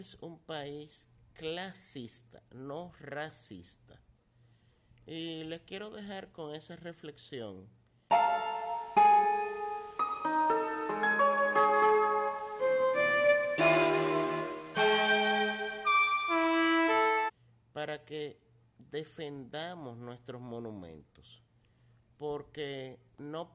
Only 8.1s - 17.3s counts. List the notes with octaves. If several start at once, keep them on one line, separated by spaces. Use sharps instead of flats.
A4 F5 A5 A#5
G#4 A4 G#5
D#6
D#4
A4
G#3
G#5
C#5
G#4
G#4
C5
D5
D#2 E4 F4
G#3 G5
D6
E4
A4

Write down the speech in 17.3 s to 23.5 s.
para que defendamos nuestros monumentos, porque no